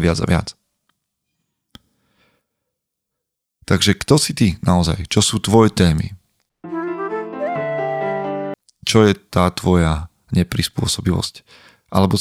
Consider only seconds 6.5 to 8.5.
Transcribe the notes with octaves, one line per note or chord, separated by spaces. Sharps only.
F3
E4
E4 F4
G4
A3 A4
C4
D5
F5
D3 E5
G4
G3
D4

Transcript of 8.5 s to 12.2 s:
Čo je tá tvoja neprispôsobilosť? Alebo